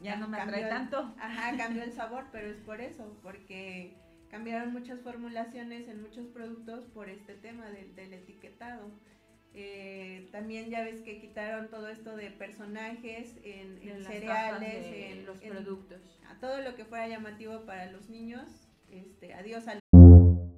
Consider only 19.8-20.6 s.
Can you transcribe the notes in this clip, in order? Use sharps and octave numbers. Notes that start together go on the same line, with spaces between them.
F2